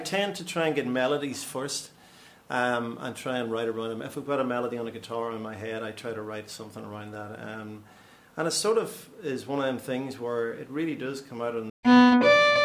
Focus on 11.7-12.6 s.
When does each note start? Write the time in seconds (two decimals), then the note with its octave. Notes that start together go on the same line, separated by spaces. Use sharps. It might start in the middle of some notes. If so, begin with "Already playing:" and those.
11.85 B3
12.24 D5